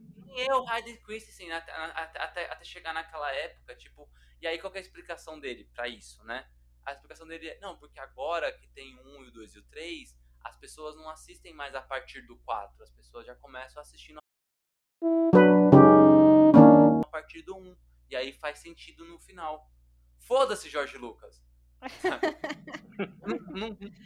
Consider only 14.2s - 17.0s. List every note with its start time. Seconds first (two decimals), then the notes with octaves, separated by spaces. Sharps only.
15.03 E4
15.33 F#3 D4 B4
15.72 C#3 C#4 D#4 G4
16.54 D#3 A#3 C#4 D4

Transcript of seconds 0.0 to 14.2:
nem eu, Hayden Christensen, até, até, até chegar naquela época, tipo, e aí qual é a explicação dele para isso, né? A explicação dele é, não, porque agora que tem o 1, o 2 e o 3, as pessoas não assistem mais a partir do 4, as pessoas já começam assistindo